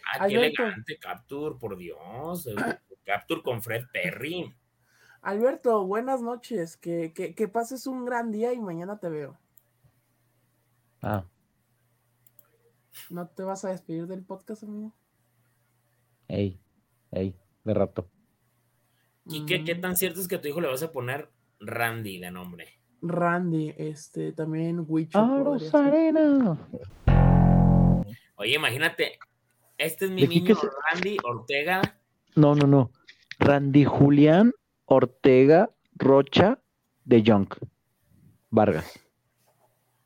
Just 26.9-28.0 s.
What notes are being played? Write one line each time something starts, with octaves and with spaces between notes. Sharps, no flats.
F1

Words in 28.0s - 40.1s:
Oye, imagínate, este es mi ¿De niño se- Randy Ortega. No, no, no. Randy Julián Ortega Rocha de Young. Vargas.